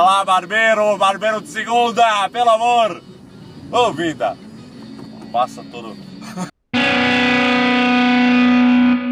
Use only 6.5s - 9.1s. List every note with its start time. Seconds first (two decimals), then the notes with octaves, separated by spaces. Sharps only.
6.74 B3 C#4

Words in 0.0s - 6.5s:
lá, barbeiro. Barbeiro de segunda, pelo amor. Ô, oh, vida. Passa todo...